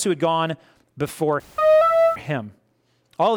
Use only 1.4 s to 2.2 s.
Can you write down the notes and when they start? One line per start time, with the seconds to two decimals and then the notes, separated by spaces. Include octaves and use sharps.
1.58 D#5
1.81 E5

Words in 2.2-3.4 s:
him. All